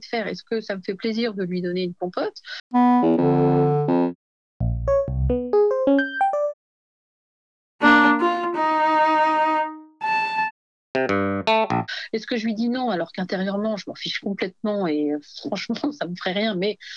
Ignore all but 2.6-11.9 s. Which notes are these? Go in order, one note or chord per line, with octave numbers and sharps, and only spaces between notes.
B3
E2
F2 D3
F2
A#1
C#5
C2
B3
G#4
C5
C#4
G6
G5
D5
A#3 D4
F4
D#4
A5
C3
G2
A3
A#1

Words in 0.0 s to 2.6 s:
de faire? Est-ce que ça me fait plaisir de lui donner une compote?